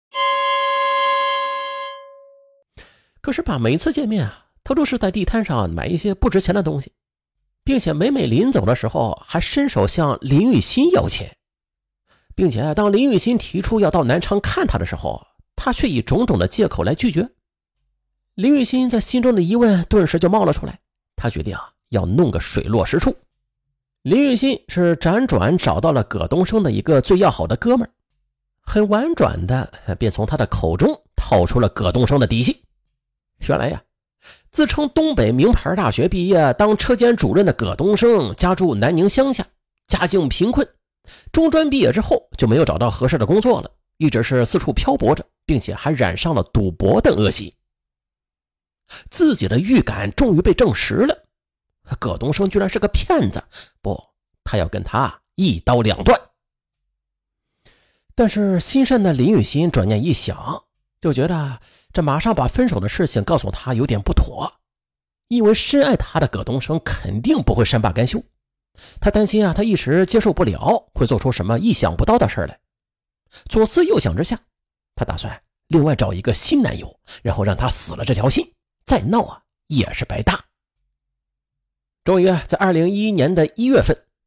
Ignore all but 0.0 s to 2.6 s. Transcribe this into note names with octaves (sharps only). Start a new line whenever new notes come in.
C#5 C6